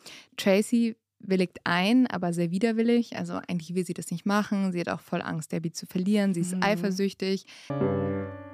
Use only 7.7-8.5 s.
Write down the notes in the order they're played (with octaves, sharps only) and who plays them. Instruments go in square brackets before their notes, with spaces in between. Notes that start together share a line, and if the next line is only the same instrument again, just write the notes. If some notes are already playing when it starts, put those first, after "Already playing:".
Already playing: [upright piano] C#3 [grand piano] C#4 D4
[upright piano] G2